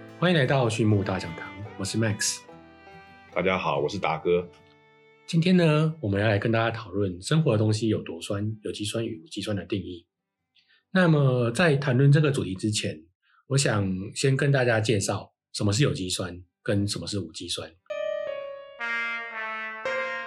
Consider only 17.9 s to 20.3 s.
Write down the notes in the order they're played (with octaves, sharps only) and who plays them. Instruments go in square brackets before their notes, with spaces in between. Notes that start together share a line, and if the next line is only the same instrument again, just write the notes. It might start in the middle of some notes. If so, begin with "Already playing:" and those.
Already playing: [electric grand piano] D5 D#5
C#5
[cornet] A#3
A3
[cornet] A#3 [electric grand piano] C5